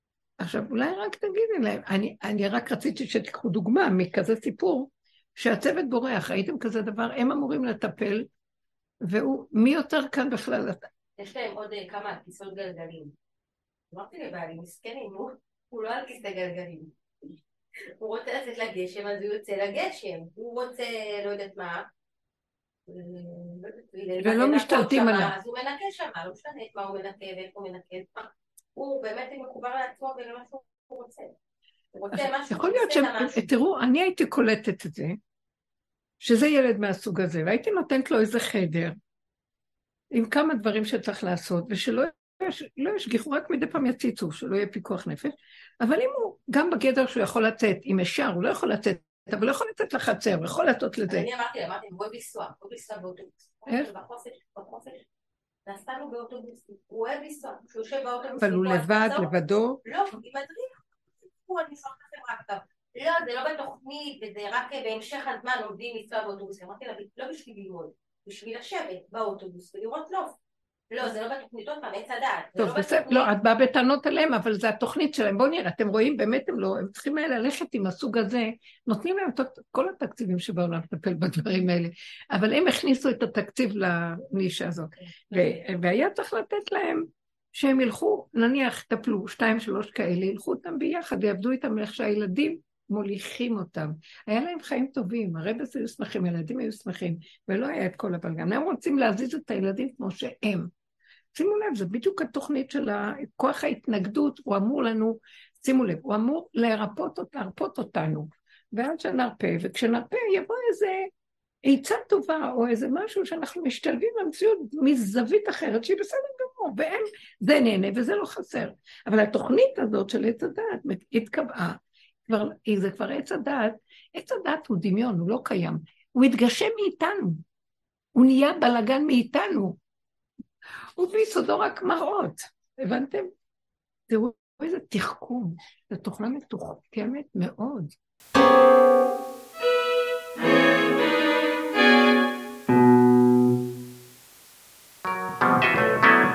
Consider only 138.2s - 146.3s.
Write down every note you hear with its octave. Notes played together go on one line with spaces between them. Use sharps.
A#3 B3 C#4 G4 G#4 C5
B4 E5
E3 A#3 C4 G#4 C#5
D4 D#4 B4
B3 C#4 F#4 G#4 D5 G#5
B2
F#3 A#4
B2 F3 G3 B3 C4
E3 F4 F#4 B4 D#5 E5
B1 A3
F#3 A3 B3 C#4 D4 E4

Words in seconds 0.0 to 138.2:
עכשיו, אולי רק תגידי להם, אני, אני רק רציתי שתיקחו דוגמה מכזה סיפור, שהצוות בורח, ראיתם כזה דבר, הם אמורים לטפל, והוא, מי יותר כאן בכלל? יש להם עוד אה, כמה כיסאות גלגלים. אמרתי לבעלי, מסכנים, הוא- לא על כיסא גלגלים. הוא רוצה לצאת לגשם, אז הוא יוצא לגשם. הוא רוצה, לא יודעת מה. אה, לא ולא משתלטים עליו. אז הוא מנקה שם, לא משנה את מה הוא מנקה ואיך הוא מנקה. הוא באמת מחובר לעצמו ולמה שהוא רוצה. יכול להיות ש... תראו, אני הייתי קולטת את זה, שזה ילד מהסוג הזה, והייתי נותנת לו איזה חדר עם כמה דברים שצריך לעשות, ושלא יש, לא ישגיחו, רק מדי פעם יציצו, שלא יהיה פיקוח נפש, אבל אם הוא, גם בגדר שהוא יכול לצאת, אם אפשר, הוא לא יכול לצאת, אבל הוא יכול לצאת לחצר, הוא יכול לעשות לזה. אני אמרתי אמרתי, אוהב לנסוע, אוהב לנסוע באוטובוס. איך? בחופש. נסענו באוטובוס, הוא אוהב לנסוע, כשהוא יושב באוטובוס. אבל הוא לבד. לבדו, לא, עם מדריך. הוא, לכם רק טוב. לא, זה לא בתוכנית, וזה רק בהמשך הזמן עומדים לנסוע באוטובוס. אמרתי לה, לא בשביל ללמוד, בשביל לשבת באוטובוס ולראות נוף. לא, זה לא בתוכנית, עוד פעם, עץ הדעת. טוב, לא בסדר. לא, את באה בטענות עליהם, אבל זה התוכנית שלהם. בואו נראה, אתם רואים, באמת הם לא, הם צריכים ללכת עם הסוג הזה, נותנים להם את כל התקציבים שבעולם לטפל בדברים האלה, אבל הם הכניסו את התקציב לנישה הזאת. ו- והיה צריך לתת להם שהם ילכו, נניח, טפלו, שתיים, שלוש כאלה, ילכו אותם ביחד, יעבדו איתם איך שהילדים מוליכים אותם. היה להם חיים טובים, הרבס היו שמחים, הילדים היו שמחים, ולא היה את כל הבלגן. הם רוצים להזיז את הילדים כמו שהם. שימו לב, זה בדיוק התוכנית של כוח ההתנגדות, הוא אמור לנו, שימו לב, הוא אמור לרפות, אות- להרפות אותנו. ועד שנרפה, וכשנרפה יבוא איזה עצה טובה, או איזה משהו שאנחנו משתלבים במציאות מזווית אחרת, שהיא בסדר גמור, והם, זה נהנה וזה לא חסר. אבל התוכנית הזאת של עץ הדעת התקבעה, כבר, זה כבר עץ הדעת, עץ הדעת הוא דמיון, הוא לא קיים. הוא התגשם מאיתנו, הוא נהיה בלגן מאיתנו. הוא ביסודו רק מראות, הבנתם? תראו איזה תחכום, זו תוכנה מתוחכמת מאוד.